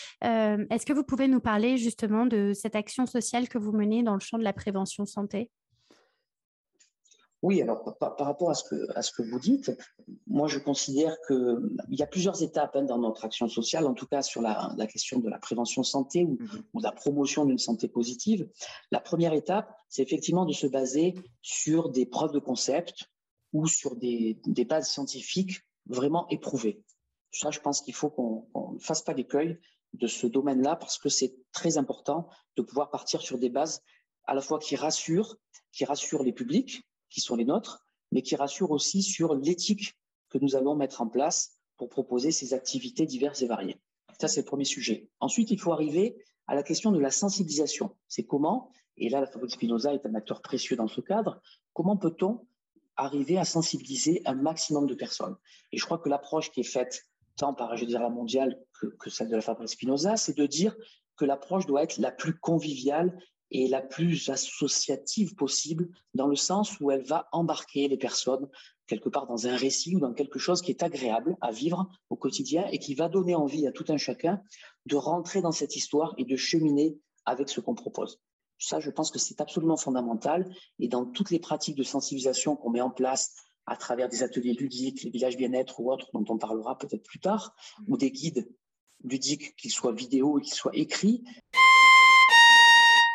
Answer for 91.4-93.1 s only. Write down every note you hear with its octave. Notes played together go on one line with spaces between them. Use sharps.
C6
A#5